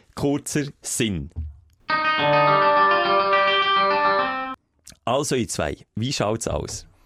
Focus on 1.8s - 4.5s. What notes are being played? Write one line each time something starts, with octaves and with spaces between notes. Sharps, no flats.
D#4
D#4
D3
D#4
G3
D4
G3
F4
G3
G3
G4
G4
G4
G3
D4
G3
C4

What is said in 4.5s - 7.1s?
Also ihr zwei, wie schaut's aus?